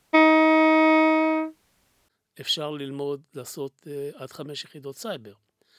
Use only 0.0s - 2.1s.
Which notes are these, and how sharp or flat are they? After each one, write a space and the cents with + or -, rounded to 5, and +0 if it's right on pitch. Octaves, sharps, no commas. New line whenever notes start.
D#4 +25